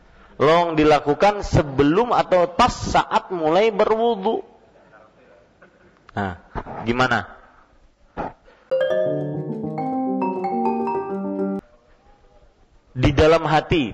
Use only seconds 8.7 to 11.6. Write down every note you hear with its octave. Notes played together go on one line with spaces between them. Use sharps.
C5
D5
F#3 D#5
D3
F#3
D#3
A3
D#3
C4 G5
C4
G3
F#3 A#5
F#3
G5
A#3
G4 A5
G4
A#5
G4
G3
D4
G3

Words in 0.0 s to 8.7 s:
long dilakukan sebelum atau pas saat mulai berwudu nah gimana